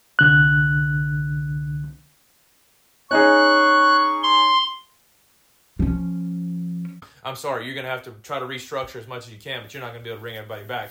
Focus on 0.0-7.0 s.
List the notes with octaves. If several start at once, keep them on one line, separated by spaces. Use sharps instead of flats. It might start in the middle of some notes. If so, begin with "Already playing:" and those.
C2 D3 F#6
C#4 D#4 G#4 C#6 F#6
C6
F3 C#4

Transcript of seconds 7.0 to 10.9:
I, I'm sorry, you're going to have to try to restructure as much as you can, but you're not going to be able to bring everybody back.